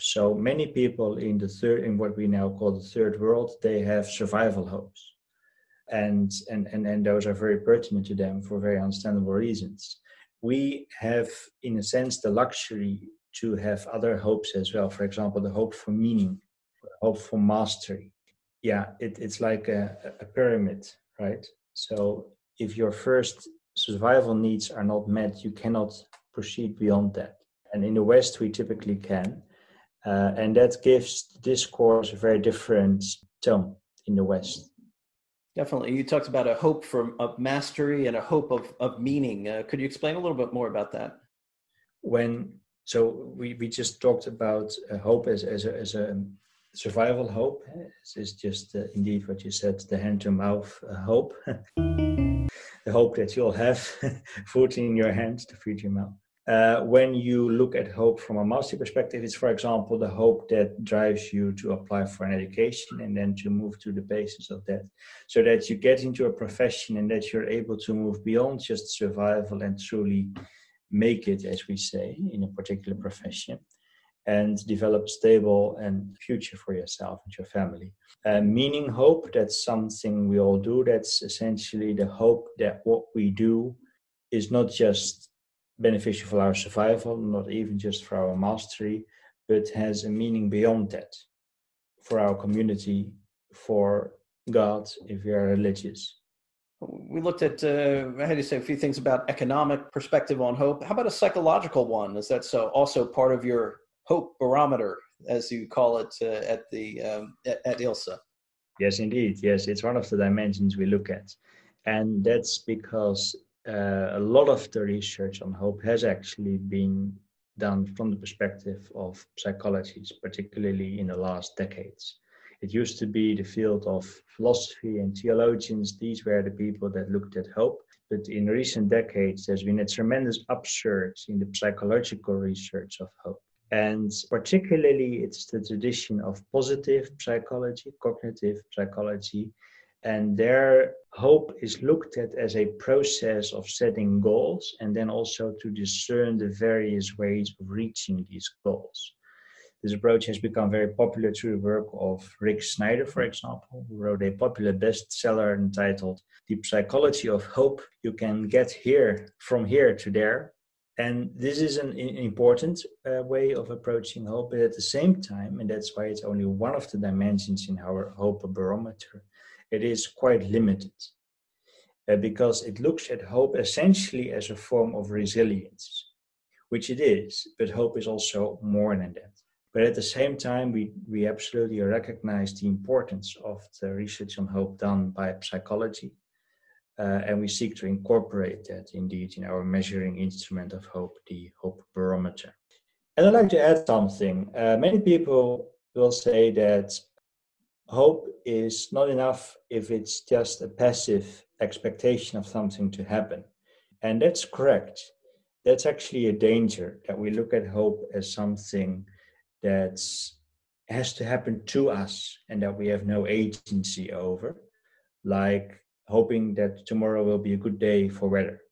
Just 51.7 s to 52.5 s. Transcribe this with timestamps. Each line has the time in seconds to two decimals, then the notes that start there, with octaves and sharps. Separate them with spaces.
51.77 E2 D#3 E4
51.98 D#4
52.18 C#2 B2 C#4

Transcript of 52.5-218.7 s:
The hope that you'll have food in your hands to feed your mouth. Uh, when you look at hope from a mastery perspective it's for example the hope that drives you to apply for an education and then to move to the basis of that. So that you get into a profession and that you're able to move beyond just survival and truly make it as we say in a particular profession and develop stable and future for yourself and your family. Uh, meaning hope, that's something we all do. That's essentially the hope that what we do is not just beneficial for our survival, not even just for our mastery, but has a meaning beyond that for our community, for God, if we are religious. We looked at, uh, I had to say a few things about economic perspective on hope. How about a psychological one? Is that so also part of your hope barometer, as you call it uh, at the um, at, ILSE. Yes, indeed. Yes, it's one of the dimensions we look at, and that's because uh, a lot of the research on hope has actually been done from the perspective of psychologists, particularly in the last decades. It used to be the field of philosophy and theologians. These were the people that looked at hope. But in recent decades, there's been a tremendous upsurge in the psychological research of hope And particularly, it's the tradition of positive psychology, cognitive psychology. And their hope is looked at as a process of setting goals and then also to discern the various ways of reaching these goals. This approach has become very popular through the work of Rick Snyder, for example, who wrote a popular bestseller entitled The Psychology of Hope. You can get here from here to there. And this is an important uh, way of approaching hope, but at the same time, and that's why it's only one of the dimensions in our hope barometer, it is quite limited uh, because it looks at hope essentially as a form of resilience, which it is, but hope is also more than that. But at the same time, we, we absolutely recognize the importance of the research on hope done by psychology. Uh, and we seek to incorporate that indeed in our measuring instrument of hope, the hope barometer. And I'd like to add something. Uh, many people will say that hope is not enough if it's just a passive expectation of something to happen. And that's correct. That's actually a danger that we look at hope as something that has to happen to us and that we have no agency over, like hoping that tomorrow will be a good day for weather.